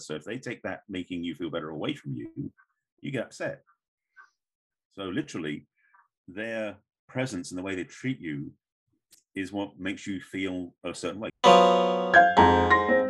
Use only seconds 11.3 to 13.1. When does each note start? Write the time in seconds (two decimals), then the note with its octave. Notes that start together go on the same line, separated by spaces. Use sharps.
11.44 F3 F#3 B3
12.14 F5 G6 G#6
12.37 F2 G#2 A#5
12.71 C6 A#6
12.89 C4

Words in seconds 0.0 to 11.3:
So if they take that making you feel better away from you, you get upset. So literally, their presence and the way they treat you is what makes you feel a certain way.